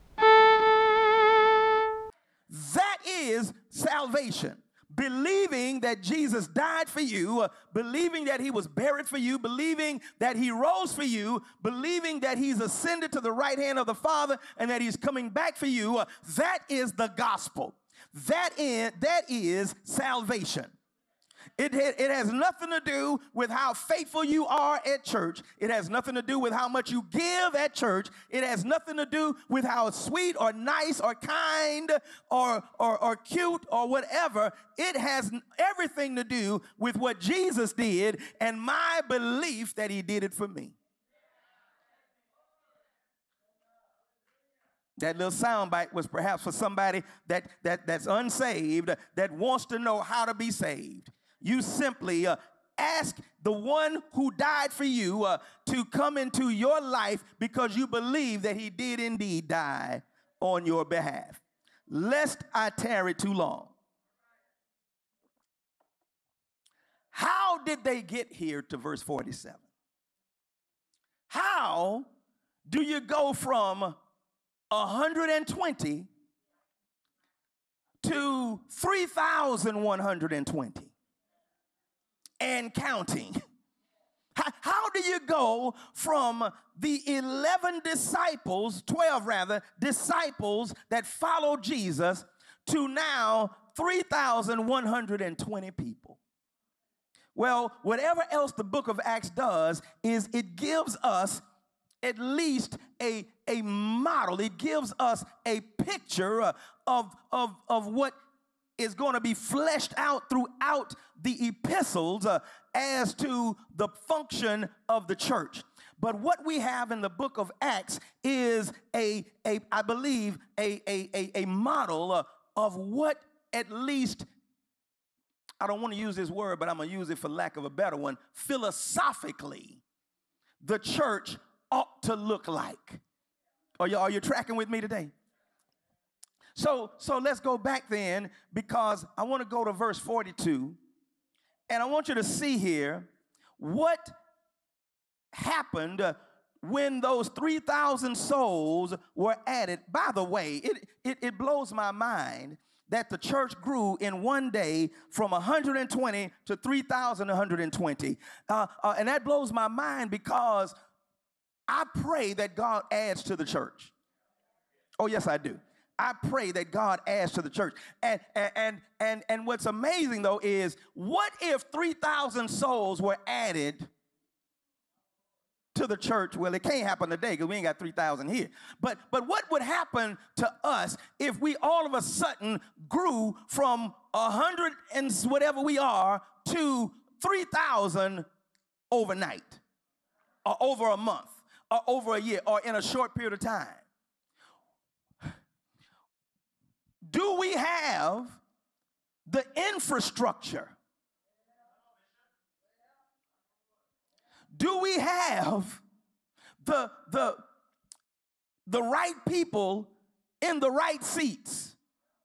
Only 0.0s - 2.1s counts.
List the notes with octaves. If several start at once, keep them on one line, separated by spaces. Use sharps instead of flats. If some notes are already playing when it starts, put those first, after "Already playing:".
A4
A4